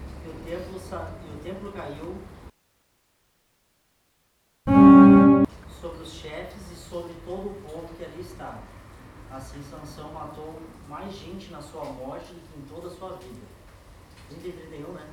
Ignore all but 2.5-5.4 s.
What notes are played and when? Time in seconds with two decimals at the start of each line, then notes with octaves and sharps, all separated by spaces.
4.69 G3 C#4